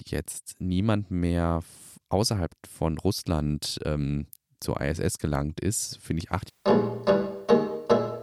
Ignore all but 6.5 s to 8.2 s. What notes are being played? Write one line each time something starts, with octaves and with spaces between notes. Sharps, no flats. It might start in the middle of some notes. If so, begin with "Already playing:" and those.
A#1 G#2 E3 G3
G2 E3 G3
D#2 D#3 G#3 D#4
A#2 G#3 B3 E4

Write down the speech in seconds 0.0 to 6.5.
jetzt niemand mehr außerhalb von Russland ähm, zur ISS gelangt ist, finde ich acht